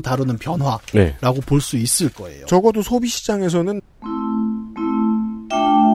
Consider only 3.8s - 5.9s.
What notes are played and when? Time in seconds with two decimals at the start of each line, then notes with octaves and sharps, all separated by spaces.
4.02 A3 C4 E4
4.76 A3 C4 E4
5.50 A3 D4 F4 E5 G5